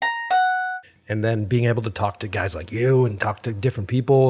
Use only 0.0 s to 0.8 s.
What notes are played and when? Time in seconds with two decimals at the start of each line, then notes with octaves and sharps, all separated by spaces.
0.02 A#5
0.31 F#5